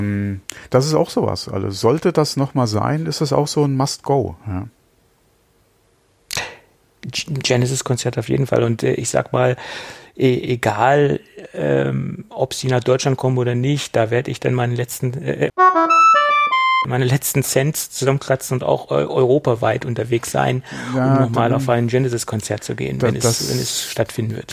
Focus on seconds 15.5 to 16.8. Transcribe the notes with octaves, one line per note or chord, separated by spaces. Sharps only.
F#4
E4
E6
D5
D6
C6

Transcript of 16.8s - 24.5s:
meine letzten Cents zusammenkratzen und auch äh, europaweit unterwegs sein, ja, um nochmal auf ein Genesis-Konzert zu gehen, wenn, das, es, wenn es stattfinden wird.